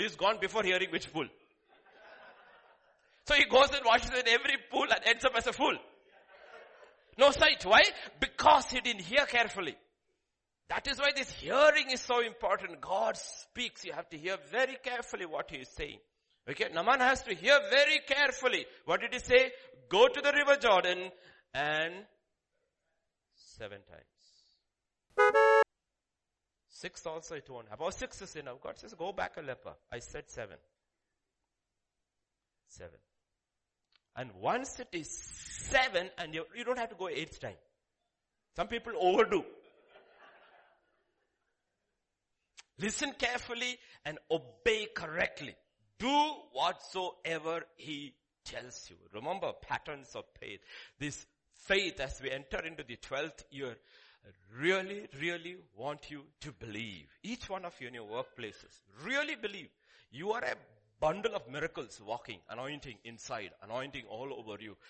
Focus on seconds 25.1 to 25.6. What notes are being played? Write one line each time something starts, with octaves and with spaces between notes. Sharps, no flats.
G#4 B4
A4 C#5